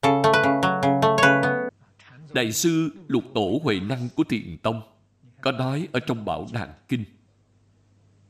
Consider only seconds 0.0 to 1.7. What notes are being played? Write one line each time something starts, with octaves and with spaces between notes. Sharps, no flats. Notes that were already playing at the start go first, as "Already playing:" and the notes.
C#3 A4
A3
B4
C#3
F#3
C#3
A3
C#3 B4 C#5
B3